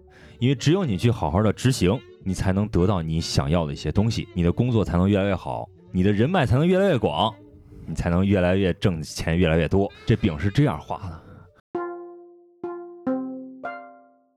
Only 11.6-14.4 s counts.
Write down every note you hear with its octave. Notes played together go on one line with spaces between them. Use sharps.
F4
F4
C4
D5 F5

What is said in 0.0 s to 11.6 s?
因为只有你去好好的执行，你才能得到你想要的一些东西，你的工作才能越来越好，你的人脉才能越来越广，你才能越来越挣钱越来越多。这饼是这样画的。